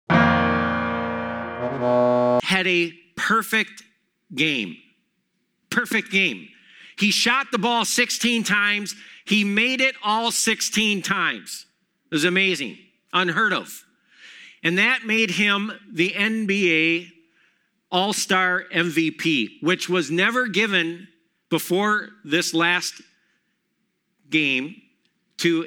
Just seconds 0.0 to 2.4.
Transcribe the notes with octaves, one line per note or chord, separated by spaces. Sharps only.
F2 A#2 D#3 A#3
B2
C#3
B2